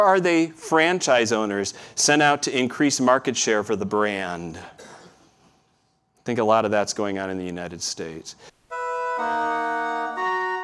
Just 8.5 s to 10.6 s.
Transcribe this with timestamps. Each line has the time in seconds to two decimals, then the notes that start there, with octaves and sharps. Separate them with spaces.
8.71 B4 E5
9.18 A#3 D#4 F#5
10.17 F#4 A#5